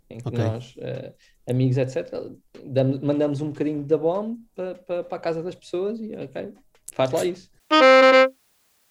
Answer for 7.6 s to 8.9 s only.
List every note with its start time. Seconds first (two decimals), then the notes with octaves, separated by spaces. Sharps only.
7.72 D#4
7.81 C4
8.01 C4
8.12 C4